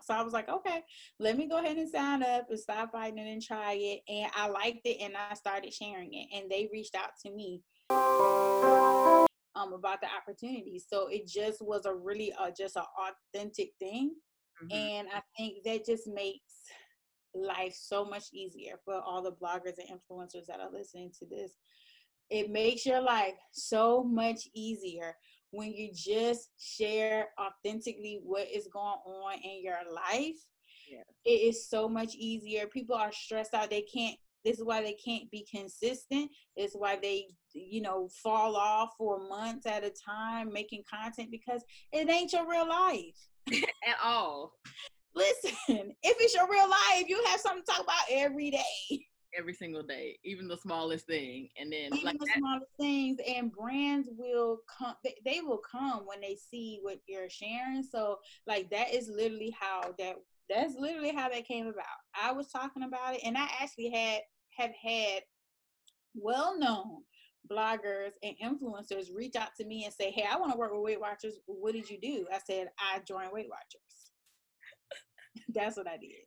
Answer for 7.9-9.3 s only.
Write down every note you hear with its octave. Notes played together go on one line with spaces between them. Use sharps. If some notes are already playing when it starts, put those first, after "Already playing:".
Already playing: C4 G4
G3
C4 G4
E4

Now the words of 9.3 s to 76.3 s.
um, about the opportunity. So it just was a really uh, just an authentic thing, mm-hmm. and I think that just makes life so much easier for all the bloggers and influencers that are listening to this. It makes your life so much easier when you just share authentically what is going on in your life. Yeah. It is so much easier. People are stressed out. They can't this is why they can't be consistent. It's why they, you know, fall off for months at a time making content because it ain't your real life at all. Listen, if it's your real life, you have something to talk about every day every single day, even the smallest thing. And then even like the that, smallest things and brands will come they, they will come when they see what you're sharing. So like that is literally how that that's literally how that came about. I was talking about it and I actually had have had well known bloggers and influencers reach out to me and say, Hey, I want to work with Weight Watchers. What did you do? I said, I joined Weight Watchers. that's what I did.